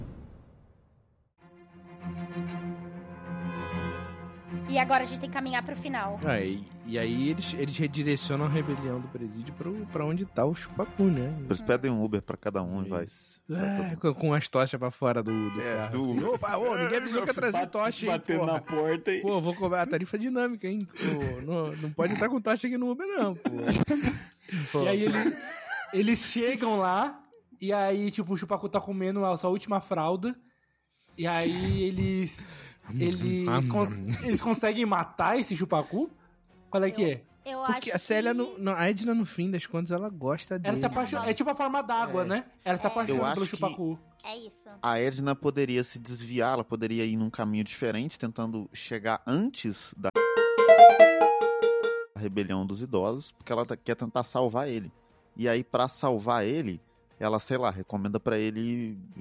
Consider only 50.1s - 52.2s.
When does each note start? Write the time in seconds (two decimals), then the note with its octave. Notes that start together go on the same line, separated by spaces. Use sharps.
50.15 A#4 C5
50.37 A#4
50.58 A#4 C5
50.68 E5
50.78 A#4 F5
50.89 G5
50.99 E4 E5
51.21 A#4 G#5
51.41 A#4
51.62 A#4
51.83 A#4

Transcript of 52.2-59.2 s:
rebelião dos idosos, porque ela tá- quer tentar salvar ele. E aí, pra salvar ele, ela, sei lá, recomenda pra ele